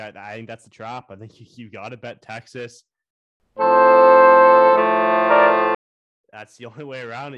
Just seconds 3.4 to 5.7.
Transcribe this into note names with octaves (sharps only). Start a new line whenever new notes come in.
A2 F3 C4 A4 C5
A2 F3 A3
A#4 D5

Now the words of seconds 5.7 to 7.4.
That's the only way around it.